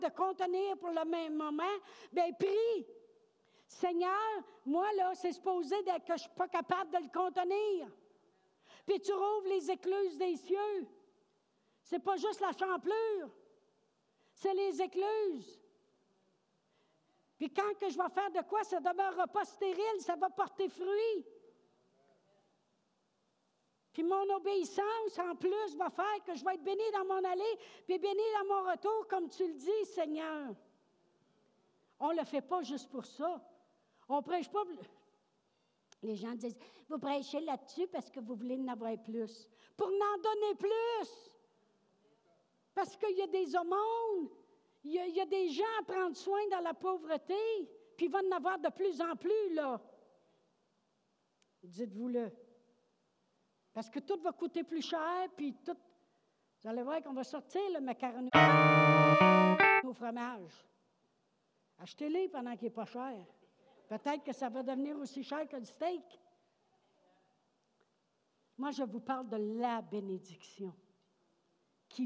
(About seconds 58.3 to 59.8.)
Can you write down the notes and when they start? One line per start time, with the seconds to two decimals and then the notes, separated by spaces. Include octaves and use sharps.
58.35 D3 D#3 D#5 E5 F#5
58.48 D#4 D5
59.21 F#3
59.60 G4 A4